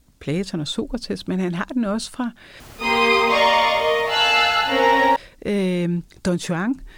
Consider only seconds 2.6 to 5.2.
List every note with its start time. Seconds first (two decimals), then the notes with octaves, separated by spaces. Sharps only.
2.82 A#3 G4 C6 D#6
3.30 D5 D#5 F5 A#5 C6 C#6
3.77 A#4 D#5
4.08 F5 G#5 A5 E6 F#6
4.69 C4 C#4 A#4 A#5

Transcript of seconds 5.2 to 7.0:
øh, Don Juan,